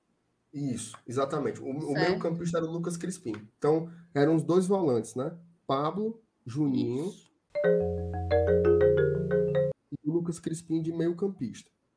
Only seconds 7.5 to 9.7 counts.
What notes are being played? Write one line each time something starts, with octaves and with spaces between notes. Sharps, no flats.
D5
F3 G#4 C5
F2
F2
F2
F2 A#4 D5
F3 G#4 C5
F2 F4 G#4
D3 G#4 C5
D3 G4 A#4
F3
F3 G#4 C5
D3
C5